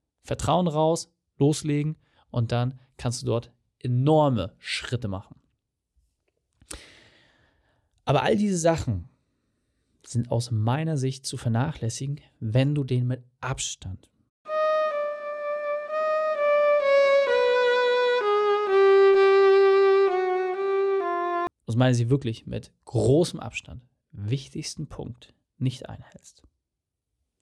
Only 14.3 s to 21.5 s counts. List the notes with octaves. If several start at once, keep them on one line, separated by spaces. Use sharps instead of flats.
D#5
D5
D#5
D5
C#5
B4
G#4
G4
G4
F#4
G4
F4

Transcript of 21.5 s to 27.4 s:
aus meiner Sicht wirklich mit großem Abstand, wichtigsten Punkt nicht einhältst.